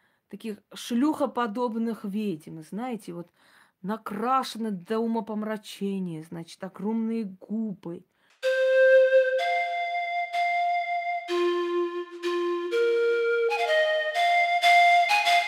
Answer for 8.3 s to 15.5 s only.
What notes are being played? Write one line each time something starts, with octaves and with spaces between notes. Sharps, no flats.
C5
F5
F5
F4
F4
A#4
G#5
F5
D#5
F5
F5
G#5
F5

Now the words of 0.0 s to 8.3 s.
таких шлюхоподобных ведьм, знаете, вот накрашены до умопомрачения, значит, огромные губы,